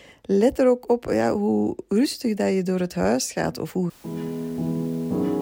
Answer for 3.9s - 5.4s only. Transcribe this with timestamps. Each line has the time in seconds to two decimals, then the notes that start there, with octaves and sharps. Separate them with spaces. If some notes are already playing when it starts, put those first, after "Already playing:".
4.04 E3 G#3 B3 E4
4.58 E3 G#3 B3 E4
5.11 D#3 F#3 C#4 E4 G#4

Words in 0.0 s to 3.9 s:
let er ook op ja, hoe rustig dat je door het huis gaat of hoe